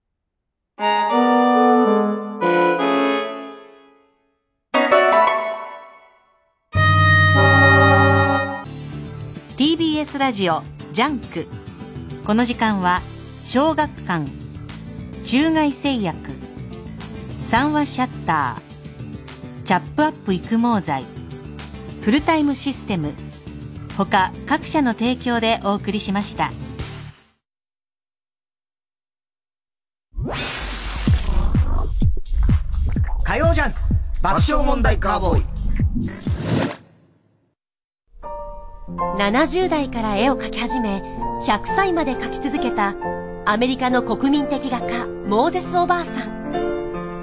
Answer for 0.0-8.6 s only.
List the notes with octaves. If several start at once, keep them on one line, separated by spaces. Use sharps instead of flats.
G#3 A#5
B3 A#4 D5
A4
G#3
D3 F3 B4
A3 C#4 G#4
B3 C#4 D#4 D#5
F#4 D5 E5 E6
A3 B5
C#6
G2 D3 D#3 D#5
G3 C#4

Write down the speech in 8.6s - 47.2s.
TBS ラジオ ジャンク。この時間は小学館中外製薬三和シヤッターチャップアップ育毛剤フルタイムシステム他各社の提供でお送りしました。火曜ジャンク爆笑問題カーボーイ 70代から絵を描き始め、100歳まで描き続けた アメリカの国民的画家、モーゼスおばあさん。